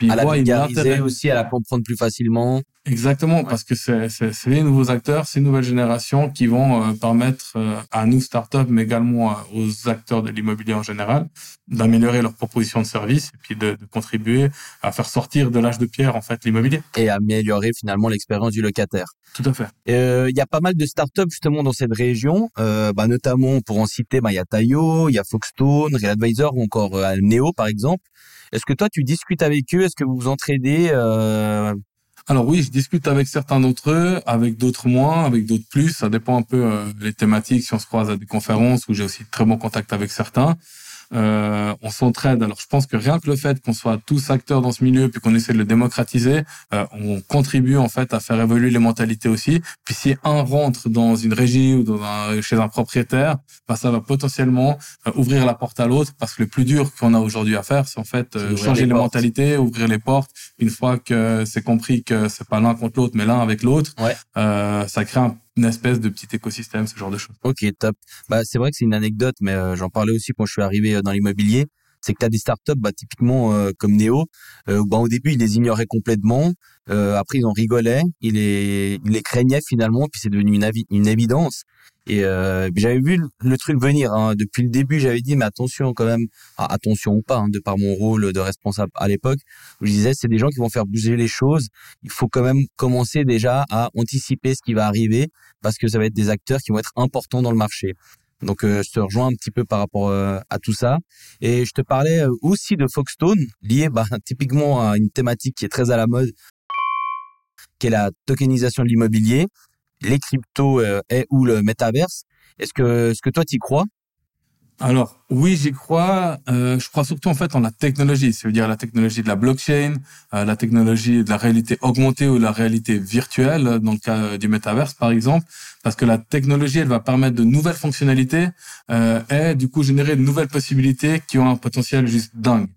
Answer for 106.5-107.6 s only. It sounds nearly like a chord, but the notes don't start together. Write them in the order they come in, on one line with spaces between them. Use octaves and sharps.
C#6 D7 C6